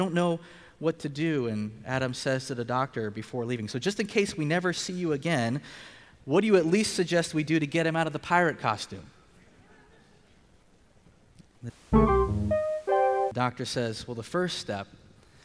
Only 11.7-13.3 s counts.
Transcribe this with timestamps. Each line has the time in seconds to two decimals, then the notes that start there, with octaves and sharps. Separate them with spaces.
11.92 A1 D3 A3 A#3 G#4 C#6
12.06 B1 G4 C6 D6
12.26 E2 G#2
12.51 D#5
12.87 G4 C5 D5 G5